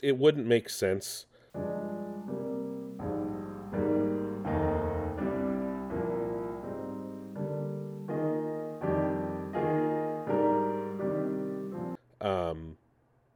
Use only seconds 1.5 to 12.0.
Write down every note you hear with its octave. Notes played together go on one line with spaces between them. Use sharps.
G2 F3 G#3 D4
C3 G3 A#3
A#1 G#2 G3
G#1 G#2 G3 A#3
F1 D#2 D#3 A#3 D#4
C2 C3 G3 D4
C2 A#2 F3 A#3
G#2 G3 C4 D#4
D3 G3 A#3
D#3 A#3 F4 G#4 D#5
F2 D#3 G3 D4 G4
D#3 A#3 F4 G#4 D#5
G#2 G3 D4 G4 A#4
C3 D#3 G3 D4 G4
A#2 F3 C4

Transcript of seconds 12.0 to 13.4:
um,